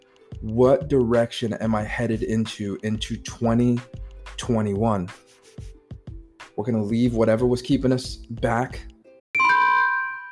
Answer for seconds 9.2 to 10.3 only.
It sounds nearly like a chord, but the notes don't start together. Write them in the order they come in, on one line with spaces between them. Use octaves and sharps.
D7 C6 B5 G6